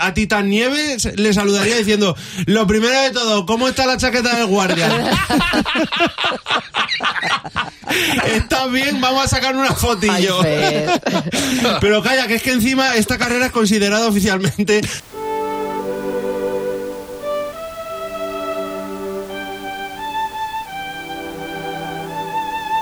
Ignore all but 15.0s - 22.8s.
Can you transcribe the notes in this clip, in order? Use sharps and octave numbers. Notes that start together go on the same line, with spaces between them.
D3 G3 B3 D4 A4
B4
D5
E5
G3 D4
G5
G5
A5
A5
E3 G3 D4 G5
G5
A5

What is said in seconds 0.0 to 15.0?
A Titan Nieves le saludaría diciendo, lo primero de todo, ¿cómo está la chaqueta del guardia? ¿Estás bien? Vamos a sacar una fotillo. Pero calla, que es que encima esta carrera es considerada oficialmente